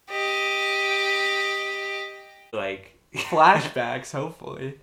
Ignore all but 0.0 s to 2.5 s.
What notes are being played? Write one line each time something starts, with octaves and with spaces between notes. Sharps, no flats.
G4 D#5